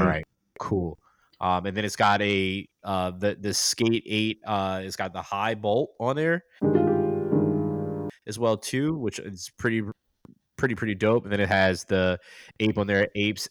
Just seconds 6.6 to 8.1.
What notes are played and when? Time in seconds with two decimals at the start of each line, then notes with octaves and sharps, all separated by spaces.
6.61 G2 D#3 G#3 G4
6.75 F4
6.87 G4
7.32 G2 D#3 G#3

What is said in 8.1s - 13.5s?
as well too, which is pretty pretty pretty dope. And then it has the ape on there, apes